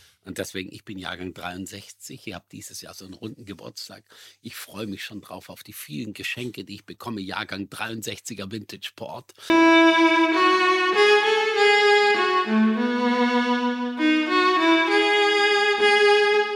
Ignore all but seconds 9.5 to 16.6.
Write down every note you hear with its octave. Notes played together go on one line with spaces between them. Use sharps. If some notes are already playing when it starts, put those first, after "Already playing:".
Already playing: E4
F#4
G#4
A4
G#4
F#4
A3
B3
D#4
F#4
E4
G#4
G#4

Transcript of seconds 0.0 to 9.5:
Und deswegen, ich bin Jahrgang 63, ich habe dieses Jahr so einen runden Geburtstag. Ich freue mich schon drauf auf die vielen Geschenke, die ich bekomme. Jahrgang 63er Vintage Port